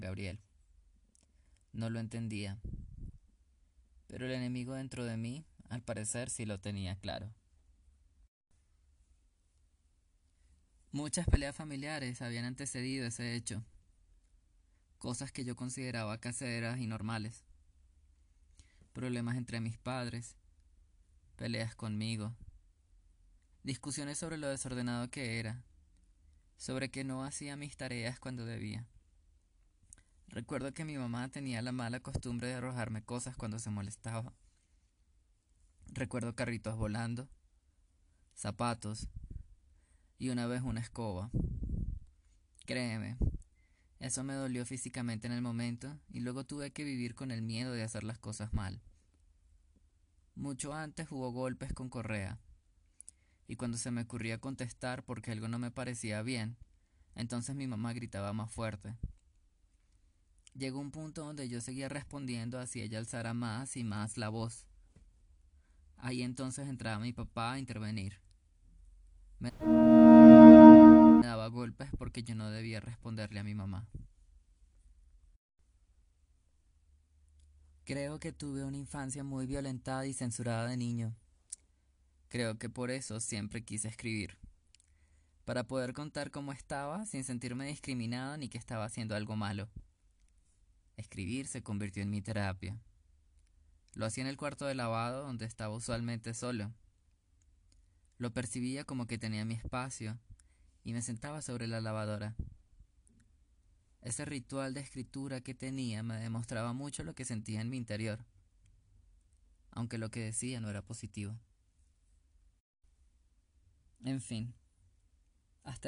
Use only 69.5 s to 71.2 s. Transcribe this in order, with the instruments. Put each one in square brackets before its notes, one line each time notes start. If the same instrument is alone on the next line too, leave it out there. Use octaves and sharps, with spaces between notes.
[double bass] A#3 D#4